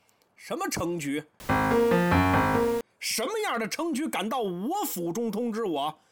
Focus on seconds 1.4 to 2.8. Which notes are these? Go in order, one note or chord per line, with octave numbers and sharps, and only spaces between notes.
G#1
A#3
F3
F#2
G#1
A#3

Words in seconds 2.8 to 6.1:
什么样的程局敢到我府中通知我？